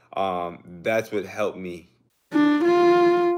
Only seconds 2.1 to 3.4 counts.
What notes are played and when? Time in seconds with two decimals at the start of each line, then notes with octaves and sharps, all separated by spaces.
2.33 D4
2.65 F4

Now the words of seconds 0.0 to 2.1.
Um, that's what helped me